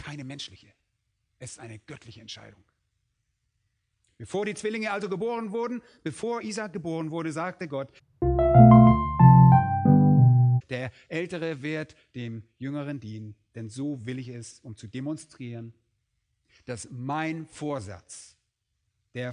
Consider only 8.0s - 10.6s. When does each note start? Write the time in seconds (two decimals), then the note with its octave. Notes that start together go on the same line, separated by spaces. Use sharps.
8.22 C2 F4
8.39 E5
8.54 B2 A3 F5
8.71 C6
8.87 D2 C6
9.19 C3 F3 A5
9.52 G2 G5
9.85 D3 G3 B3
10.17 B2